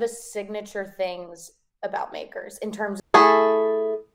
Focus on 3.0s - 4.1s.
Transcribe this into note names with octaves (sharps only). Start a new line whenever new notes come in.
A3 E4 G#4 A4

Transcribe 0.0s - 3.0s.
the signature things about Maker's in terms